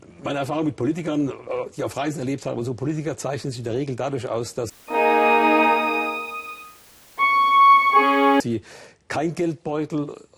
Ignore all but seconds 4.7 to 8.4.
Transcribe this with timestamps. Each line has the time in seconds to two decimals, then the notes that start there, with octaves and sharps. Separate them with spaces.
4.91 A#3 D#4 G#4 D#6
7.19 C#6
7.95 C#4 G#4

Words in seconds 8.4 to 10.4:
sie kein Geldbeutel